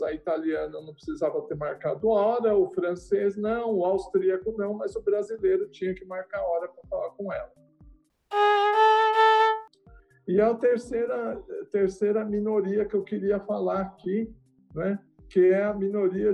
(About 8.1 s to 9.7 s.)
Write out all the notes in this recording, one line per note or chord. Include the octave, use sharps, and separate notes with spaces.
G#4
A4
A4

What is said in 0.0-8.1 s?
a italiana não precisava ter marcado hora, o francês não, o austríaco não, mas o brasileiro tinha que marcar hora para falar com ela.